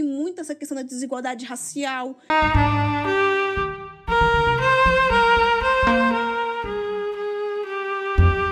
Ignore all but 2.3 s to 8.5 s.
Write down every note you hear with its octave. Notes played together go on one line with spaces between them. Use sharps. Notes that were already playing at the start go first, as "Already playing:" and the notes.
Already playing: D#4
G#2
G#2 D4
G4
D#3
F3 A#4
D#3
D3
C3
D#3 C5
F3
G3 A#4
G3
G#3 C5
G#3
A#3
A#4
G3 G#4
G#4
G4
F2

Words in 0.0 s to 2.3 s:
muito essa questão da desigualdade racial.